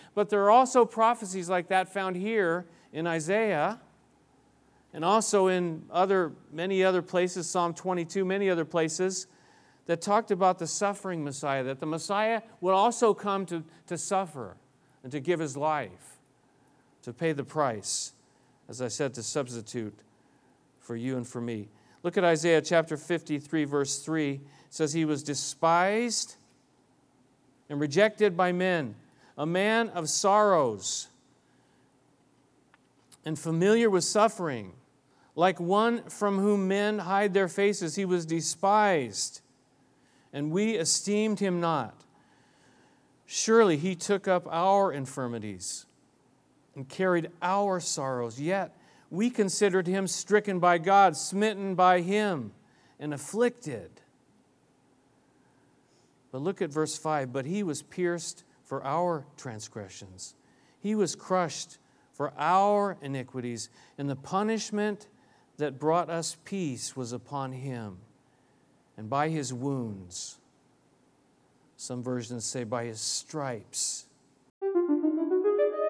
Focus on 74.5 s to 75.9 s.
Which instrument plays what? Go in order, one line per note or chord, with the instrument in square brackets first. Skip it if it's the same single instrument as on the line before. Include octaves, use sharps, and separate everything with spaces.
[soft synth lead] G4
F4
D4
D#4
E4
F#4
G#4
D5
D#5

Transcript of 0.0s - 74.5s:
But there are also prophecies like that found here in Isaiah and also in other, many other places, Psalm 22, many other places, that talked about the suffering Messiah, that the Messiah would also come to, to suffer and to give his life, to pay the price, as I said, to substitute for you and for me. Look at Isaiah chapter 53, verse 3. It says, He was despised and rejected by men, a man of sorrows and familiar with suffering. Like one from whom men hide their faces, he was despised, and we esteemed him not. Surely he took up our infirmities and carried our sorrows, yet we considered him stricken by God, smitten by him, and afflicted. But look at verse 5 But he was pierced for our transgressions, he was crushed for our iniquities, and the punishment that brought us peace was upon him. And by his wounds, some versions say, by his stripes,